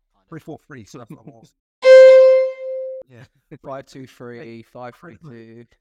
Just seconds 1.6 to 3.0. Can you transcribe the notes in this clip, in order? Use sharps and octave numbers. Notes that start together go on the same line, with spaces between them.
C5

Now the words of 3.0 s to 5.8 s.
Yeah, Five two three, five three two.